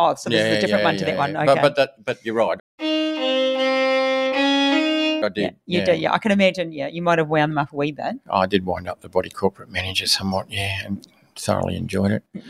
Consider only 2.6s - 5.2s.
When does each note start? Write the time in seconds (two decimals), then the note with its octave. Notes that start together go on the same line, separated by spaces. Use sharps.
2.80 D#4
3.19 C4
3.57 C4
4.34 C#4
4.72 D#4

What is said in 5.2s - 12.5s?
I did. yeah, you did. Yeah, I can imagine. Yeah, you might have wound them up a wee bit. I did wind up the body corporate manager somewhat. Yeah, and thoroughly enjoyed it.